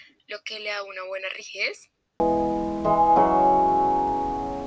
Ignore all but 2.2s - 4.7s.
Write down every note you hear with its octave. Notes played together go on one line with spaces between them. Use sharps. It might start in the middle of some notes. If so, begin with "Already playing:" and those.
Already playing: E3 G#3 B3
E3 G#3
C#3 F#3